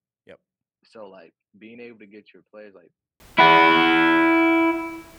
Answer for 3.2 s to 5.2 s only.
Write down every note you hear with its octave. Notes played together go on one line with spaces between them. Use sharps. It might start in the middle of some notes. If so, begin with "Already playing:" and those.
E4 F#5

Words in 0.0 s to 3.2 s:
Yep. So like being able to get your players like